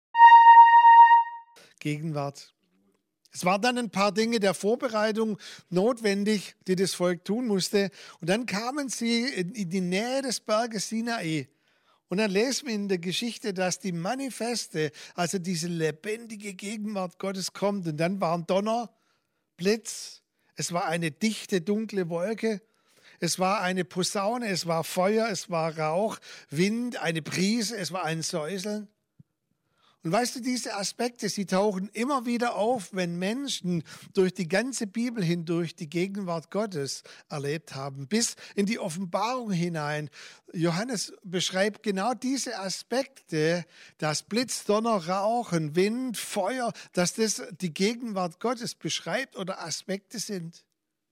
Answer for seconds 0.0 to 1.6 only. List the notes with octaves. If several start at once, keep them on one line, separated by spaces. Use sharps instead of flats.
A#5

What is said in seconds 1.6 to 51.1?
Gegenwart. Es waren dann ein paar Dinge der Vorbereitung notwendig, die das Volk tun musste. Und dann kamen sie in die Nähe des Berges Sinai. Und dann lesen wir in der Geschichte, dass die Manifeste, also diese lebendige Gegenwart Gottes kommt. Und dann waren Donner, Blitz, es war eine dichte, dunkle Wolke, es war eine Posaune, es war Feuer, es war Rauch, Wind, eine Brise, es war ein Säuseln. Und weißt du, diese Aspekte, sie tauchen immer wieder auf, wenn Menschen durch die ganze Bibel hindurch die Gegenwart Gottes erlebt haben, bis in die Offenbarung hinein. Johannes beschreibt genau diese Aspekte, das Blitz, Donner, Rauchen, Wind, Feuer, dass das die Gegenwart Gottes beschreibt oder Aspekte sind.